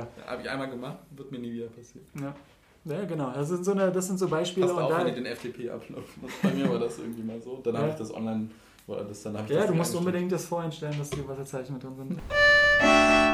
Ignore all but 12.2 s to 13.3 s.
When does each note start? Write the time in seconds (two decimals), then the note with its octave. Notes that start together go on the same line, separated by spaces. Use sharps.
12.33 D5
12.80 A3 D4 F#4 E5 G5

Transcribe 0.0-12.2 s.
Ja, Habe ich einmal gemacht, wird mir nie wieder passieren. Ja. Ja, genau. Das sind so, eine, das sind so Beispiele. Passt und auch, da, wenn ich den FTP abschnupfen. Bei mir war das irgendwie mal so. Dann ja. habe ich das online das, dann ich ja, du musst unbedingt das voreinstellen, dass die Wasserzeichen mit drin sind.